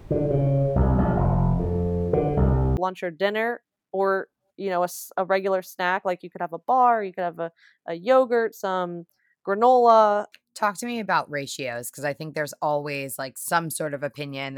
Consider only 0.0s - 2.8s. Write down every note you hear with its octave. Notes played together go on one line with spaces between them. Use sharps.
D3
C#3
C2
A#1
F1
F2
D3
C2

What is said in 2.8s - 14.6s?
lunch, or dinner, or you know a, a, regular snack like you could have a bar you could have a, a yogurt some granola. Talk to me about ratios because i think there's always like some sort of opinion